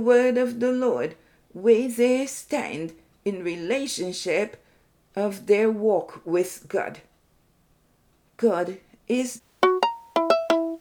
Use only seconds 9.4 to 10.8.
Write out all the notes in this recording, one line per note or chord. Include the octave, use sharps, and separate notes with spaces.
F#4
A#5
E4
E5
E4